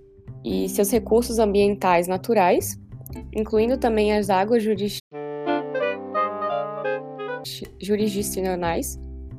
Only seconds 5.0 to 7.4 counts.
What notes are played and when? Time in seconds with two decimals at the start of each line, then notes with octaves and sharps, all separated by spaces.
5.12 D3
5.46 C4 D4 F4
5.74 C5
5.81 G2 B4 D5
6.15 G#3 C5 D#5
6.42 D#5
6.50 D3 D5 F5
6.77 D5
6.84 C4 G#4 C5
7.19 D3 G#4
7.28 B4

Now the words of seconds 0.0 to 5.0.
e seus recursos ambientais naturais, incluindo também as águas